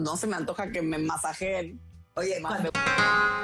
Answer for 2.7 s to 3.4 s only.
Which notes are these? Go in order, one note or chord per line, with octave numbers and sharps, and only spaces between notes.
C#4
C4
G#3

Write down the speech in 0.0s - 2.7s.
no se me antoja que me masajeen Oye, más cuando-